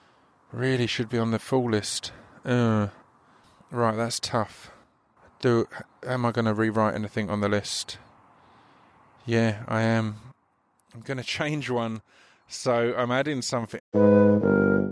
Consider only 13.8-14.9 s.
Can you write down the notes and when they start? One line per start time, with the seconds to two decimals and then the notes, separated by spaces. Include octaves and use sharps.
13.94 G#2 B4
14.41 G1 A#4